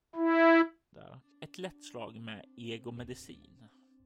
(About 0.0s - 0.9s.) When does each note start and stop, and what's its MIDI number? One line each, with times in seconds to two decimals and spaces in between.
0.16 0.61 64